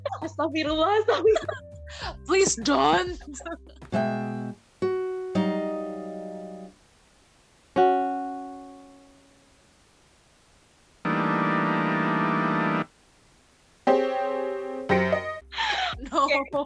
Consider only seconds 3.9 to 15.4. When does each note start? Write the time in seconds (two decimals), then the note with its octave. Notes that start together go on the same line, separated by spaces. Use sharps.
3.92 B2 G#3 E5 G5
4.82 F#4
5.35 F#3 G3 D#4 D#5 F5 A#5
7.76 C#4 F#4
11.05 E3 G3 A3 A#3 D4 D#4
13.87 C4 G4 G#4 C5 C#5
14.89 F#2 G4 C5 A#6 C#7 D7
15.12 D#5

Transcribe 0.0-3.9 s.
astagfirullah astagfirullah. Please don't.